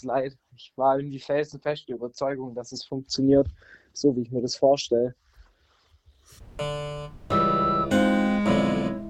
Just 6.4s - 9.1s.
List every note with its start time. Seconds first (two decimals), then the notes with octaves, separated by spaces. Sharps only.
6.59 D3
7.31 C#2 E3 G3 E6
7.91 G#3 C4 D#4 F4 F#5
8.46 B1 F2 D3 E4 C#5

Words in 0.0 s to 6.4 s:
leid. Ich war irgendwie felsenfest der Überzeugung, dass es funktioniert, so wie ich mir das vorstelle.